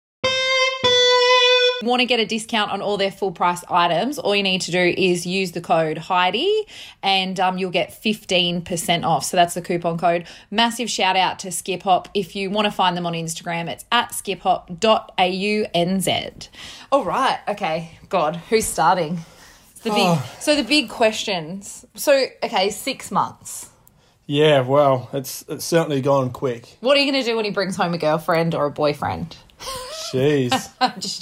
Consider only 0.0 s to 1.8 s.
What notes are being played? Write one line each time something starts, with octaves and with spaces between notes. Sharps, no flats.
C5
B4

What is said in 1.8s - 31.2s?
want to get a discount on all their full price items, all you need to do is use the code Heidi and um, you'll get 15% off. So that's the coupon code. Massive shout out to Skip Hop. If you want to find them on Instagram, it's at skiphop.aunz. All right. Okay. God, who's starting? The big, So the big questions. So, okay, six months. yeah, well, it's it's certainly gone quick. What are you going to do when he brings home a girlfriend or a boyfriend? Jeez. I'm just